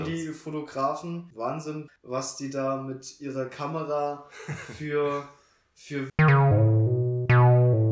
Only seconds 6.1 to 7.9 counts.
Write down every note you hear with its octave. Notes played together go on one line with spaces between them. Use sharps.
D#3
C#3
G#2
A2
B2
B2
A2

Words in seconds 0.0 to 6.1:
die. Fotografen. Wahnsinn, was die da mit ihrer Kamera für, für